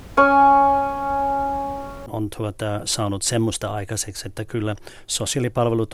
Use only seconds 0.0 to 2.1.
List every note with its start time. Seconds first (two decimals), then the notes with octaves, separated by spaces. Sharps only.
0.17 C#4 G#5 C#6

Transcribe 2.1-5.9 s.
on tuota, saanut semmoista aikaiseksi, että kyllä sosiaalipalvelut